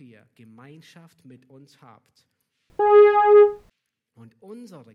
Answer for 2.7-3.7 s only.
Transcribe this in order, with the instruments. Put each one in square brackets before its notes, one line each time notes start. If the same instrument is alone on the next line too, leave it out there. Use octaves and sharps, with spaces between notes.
[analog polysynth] G#4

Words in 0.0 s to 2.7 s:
ihr Gemeinschaft mit uns habt.